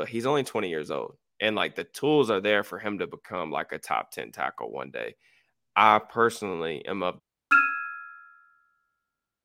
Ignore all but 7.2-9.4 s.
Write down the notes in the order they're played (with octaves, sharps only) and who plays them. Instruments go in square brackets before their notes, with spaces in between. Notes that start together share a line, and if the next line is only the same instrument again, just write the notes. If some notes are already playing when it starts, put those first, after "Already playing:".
[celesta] E6 F6 G#6 D#7 E7